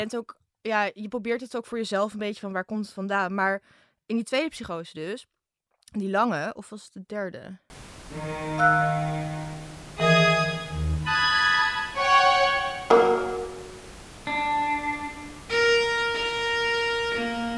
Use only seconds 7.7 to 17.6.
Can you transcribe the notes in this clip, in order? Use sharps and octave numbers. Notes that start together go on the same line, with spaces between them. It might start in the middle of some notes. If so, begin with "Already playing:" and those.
D#3
F5 E6 F#6
D#3 E3 G#4 A#4 D#6 G#6
D#2
A5 B5 D#6 F#6 G#6
C#5 F#5 G5 C#6
F#3 A#3
D4
A#4
A#4
A#3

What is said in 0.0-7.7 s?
bent ook, ja, je probeert het ook voor jezelf een beetje van waar komt het vandaan. Maar in die tweede psychose dus, die lange, of was het de derde?